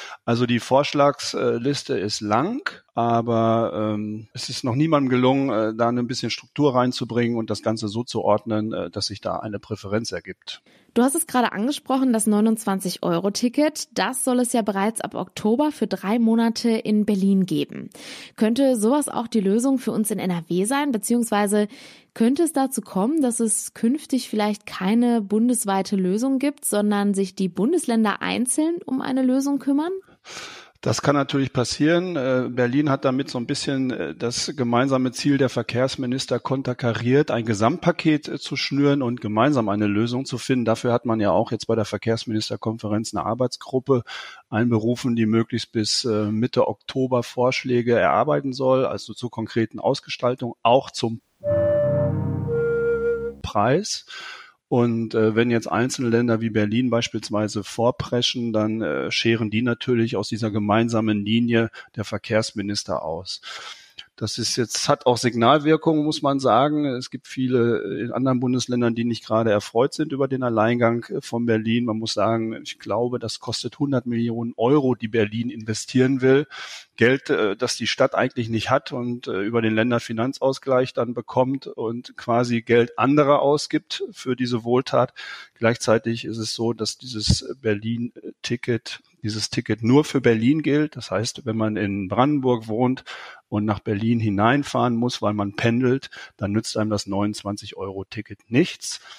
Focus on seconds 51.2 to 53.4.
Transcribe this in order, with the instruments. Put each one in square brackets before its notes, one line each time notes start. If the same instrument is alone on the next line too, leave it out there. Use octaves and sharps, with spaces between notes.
[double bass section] F#2 A2 E3 [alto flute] D5
[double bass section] G2 C3 D#3
[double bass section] C#2 [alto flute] A#4